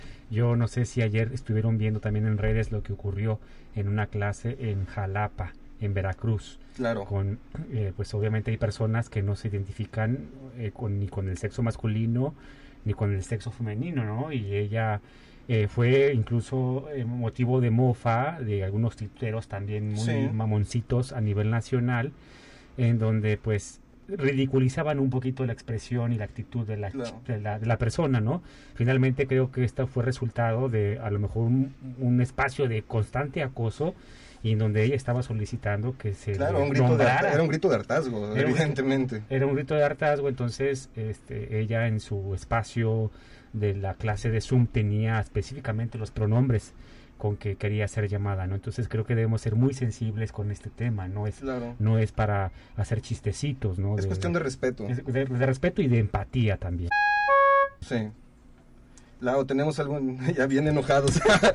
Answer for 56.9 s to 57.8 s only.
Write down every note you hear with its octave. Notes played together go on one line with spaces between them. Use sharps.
G#5
C#5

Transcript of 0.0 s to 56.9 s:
Yo no sé si ayer estuvieron viendo también en redes lo que ocurrió en una clase en Jalapa, en Veracruz. Claro. Con, eh, pues obviamente hay personas que no se identifican eh, con, ni con el sexo masculino ni con el sexo femenino, ¿no? Y ella eh, fue incluso eh, motivo de mofa de algunos titeros también muy mamoncitos a nivel nacional, en donde pues ridiculizaban un poquito la expresión y la actitud de la, de, la, de la, persona, ¿no? Finalmente creo que esto fue resultado de a lo mejor un, espacio de constante acoso y en donde ella estaba solicitando que se claro, un grito de, era un grito de hartazgo, evidentemente. era un grito de hartazgo, entonces este, ella en su espacio de la clase de Zoom tenía específicamente los pronombres con que quería ser llamada, ¿no? Entonces creo que debemos ser muy sensibles con este tema, no es no es para hacer chistecitos, ¿no? Es cuestión de respeto. De, respeto y de empatía también.